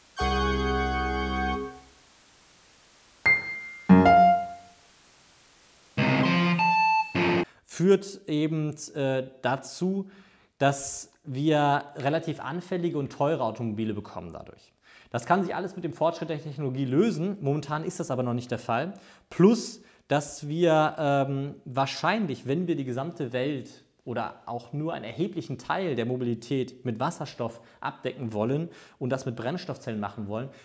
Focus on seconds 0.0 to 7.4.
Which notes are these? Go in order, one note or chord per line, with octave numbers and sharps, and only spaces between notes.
C2 G#4 F#5 C#6 G6
C7
F#2
F5
C#2 C3
F3 C6
A5
F#2 F3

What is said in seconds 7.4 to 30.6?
führt eben äh, dazu, dass wir relativ anfällige und teure Automobile bekommen dadurch. Das kann sich alles mit dem Fortschritt der Technologie lösen. Momentan ist das aber noch nicht der Fall. Plus, dass wir ähm, wahrscheinlich, wenn wir die gesamte Welt oder auch nur einen erheblichen Teil der Mobilität mit Wasserstoff abdecken wollen und das mit Brennstoffzellen machen wollen,